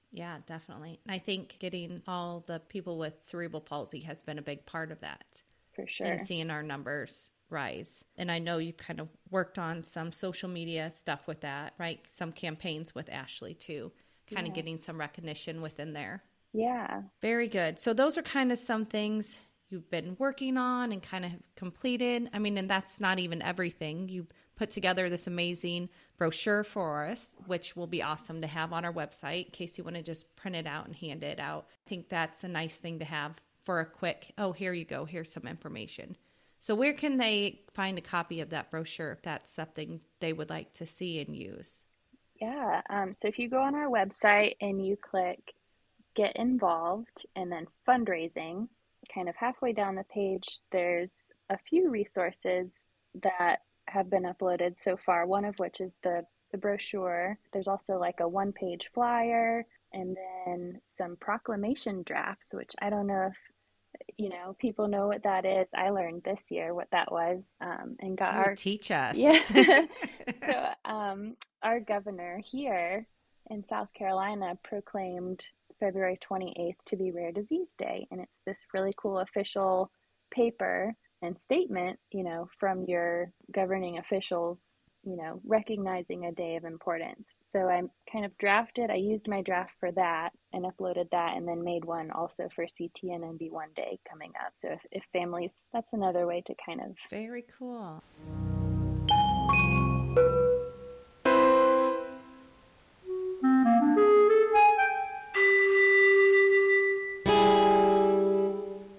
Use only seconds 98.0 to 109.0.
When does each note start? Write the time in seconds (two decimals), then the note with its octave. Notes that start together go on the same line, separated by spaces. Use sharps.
98.20 B1 F#2 D#3
99.09 C2 F2 G#5 G7
99.49 C#6 D#7
100.17 B4
101.25 C4 E4 B4 C5
103.04 F#4
103.43 C4
103.65 A#3
103.81 D4
103.96 G#4
104.29 A4
104.54 G#5
104.78 G5
105.35 G4 B6
107.26 G3 E4 G#4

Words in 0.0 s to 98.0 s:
Yeah, definitely. I think getting all the people with cerebral palsy has been a big part of that For sure. and seeing our numbers rise. And I know you've kind of worked on some social media stuff with that, right? Some campaigns with Ashley too, kind of getting some recognition within there. Yeah. Very good. So those are kind of some things you've been working on and kind of completed. I mean, and that's not even everything. You put together this amazing brochure for us, which will be awesome to have on our website in case you want to just print it out and hand it out. I think that's a nice thing to have for a quick, oh, here you go, here's some information. So where can they find a copy of that brochure if that's something they would like to see and use? Yeah. Um, so if you go on our website and you click get involved and then fundraising, kind of halfway down the page, there's a few resources that have been uploaded so far, one of which is the, the brochure. There's also like a one page flyer and then some proclamation drafts, which I don't know if you know people know what that is. I learned this year what that was um, and got Ooh, our teach us. yeah. so um, our governor here in South Carolina proclaimed February 28th to be Rare Disease Day. And it's this really cool official paper and statement, you know, from your governing officials, you know, recognizing a day of importance. So I kind of drafted, I used my draft for that and uploaded that and then made one also for CTNNB1 Day coming up. So if, if families, that's another way to kind of Very cool.